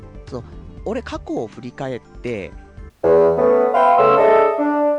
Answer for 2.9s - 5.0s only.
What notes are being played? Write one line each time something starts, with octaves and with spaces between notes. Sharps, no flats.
E2
A3 B3 C#4
B4 E5 F5 G5 C6
C#3 A3 B3 C#4 C6 E6
D4 G#4 A4 D#5 E5
D4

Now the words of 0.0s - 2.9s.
その、俺過去を振り返って、